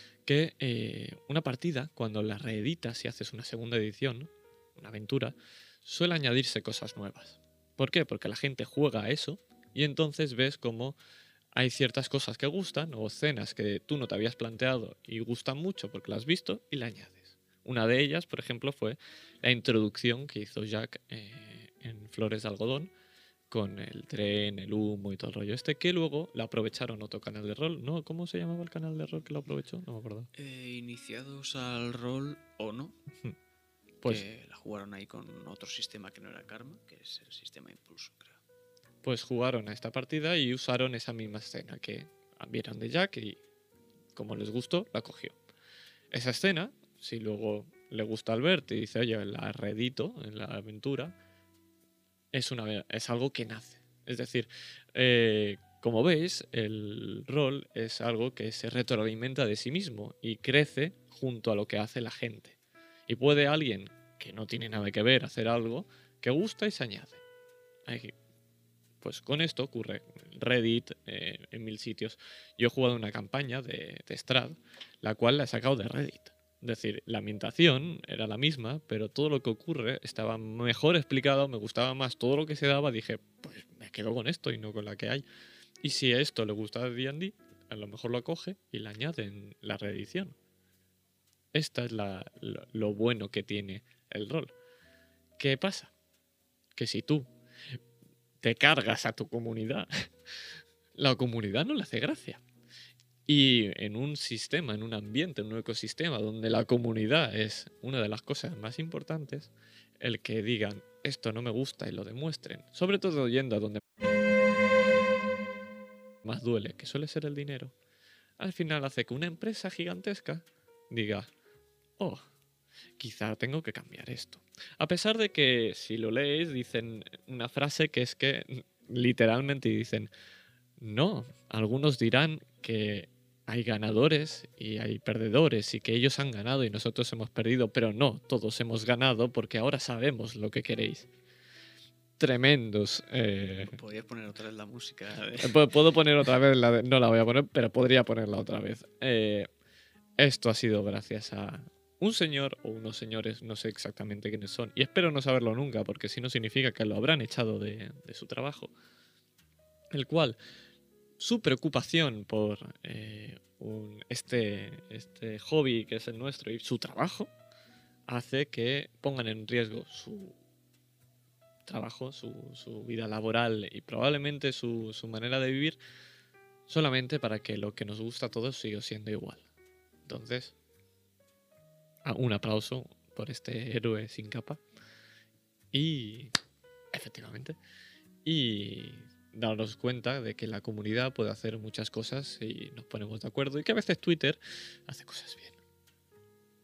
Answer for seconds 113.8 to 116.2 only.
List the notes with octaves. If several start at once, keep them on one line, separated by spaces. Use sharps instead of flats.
G#3 C5